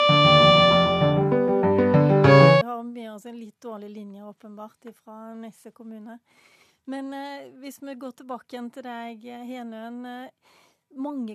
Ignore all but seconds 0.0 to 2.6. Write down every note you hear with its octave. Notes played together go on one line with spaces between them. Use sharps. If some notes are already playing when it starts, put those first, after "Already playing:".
Already playing: D5
D3
D#2
F1
F1
F1
F1
D3
G3
B3
G3
G2
B3
D3
G3
C#3 C#5
E3